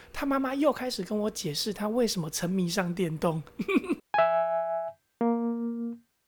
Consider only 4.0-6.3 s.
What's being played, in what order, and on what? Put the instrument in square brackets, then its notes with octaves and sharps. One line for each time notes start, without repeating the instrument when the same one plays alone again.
[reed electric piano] E5 G#5
A#3